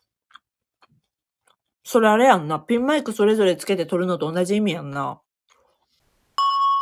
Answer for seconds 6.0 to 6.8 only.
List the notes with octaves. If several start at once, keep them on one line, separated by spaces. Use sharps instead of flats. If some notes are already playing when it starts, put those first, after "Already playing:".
C#6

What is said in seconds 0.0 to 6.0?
それあれやんな。ピンマイクそれぞれつけて撮るのと同じ意味やんな。